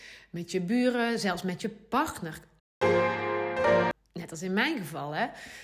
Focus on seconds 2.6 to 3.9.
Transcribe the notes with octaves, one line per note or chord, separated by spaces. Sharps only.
G#2 F3 A#3 G#4 C5
C5
G#2 F3 A#3 A#4 D5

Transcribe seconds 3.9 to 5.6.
Net als in mijn geval, hè,